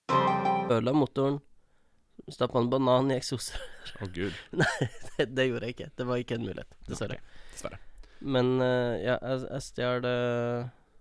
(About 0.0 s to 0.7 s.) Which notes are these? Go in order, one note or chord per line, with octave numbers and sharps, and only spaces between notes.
F2 C#3 G3 C5
G5
G5